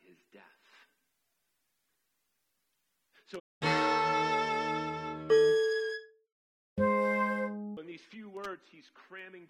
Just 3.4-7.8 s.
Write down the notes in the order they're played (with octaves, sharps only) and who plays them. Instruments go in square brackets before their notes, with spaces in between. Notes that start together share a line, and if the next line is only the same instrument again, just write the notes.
[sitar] D#2 D#3 [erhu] A4
[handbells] A4 [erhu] G#6
[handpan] G#3 [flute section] C5